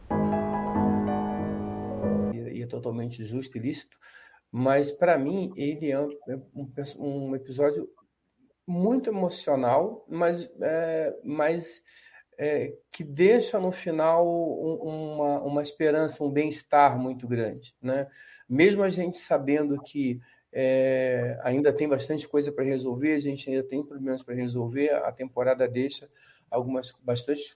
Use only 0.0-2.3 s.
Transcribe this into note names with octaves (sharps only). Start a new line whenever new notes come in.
G#1 G#2 G#3 G#5 B5
E5 G#5
G#5 B5
B5
G#1 G#2 G#3 F#5 A5
D5 F#5
G#1 G#2 G#3
C#5
G#1 G#2 G#3 B4 D5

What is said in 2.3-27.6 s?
e, e é totalmente justo e lícito mas para mim ele é um, um, episódio muito emocional, mas, é, mas é, que deixa no final uma, uma esperança, um bem-estar muito grande. Né? Mesmo a gente sabendo que é, ainda tem bastante coisa para resolver, a gente ainda tem problemas para resolver, a temporada deixa algumas bastante